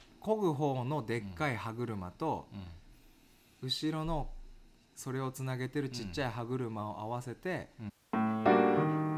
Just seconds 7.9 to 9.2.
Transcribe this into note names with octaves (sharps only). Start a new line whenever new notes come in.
A2
G3 A#3 D4 F#4
D#3